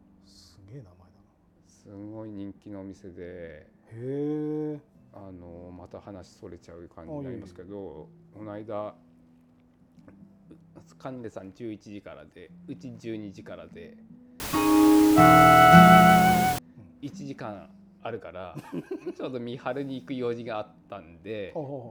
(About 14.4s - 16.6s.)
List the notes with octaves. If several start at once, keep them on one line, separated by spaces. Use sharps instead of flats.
C#4 D#4 G#4
E1 E5 F#5
F3 G#3 F#4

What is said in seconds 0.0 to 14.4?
すげえ名前すごい人気のお店でへえあのまた話それちゃう感じになりますけどこの間 カヌレさん11時からでうち12時からで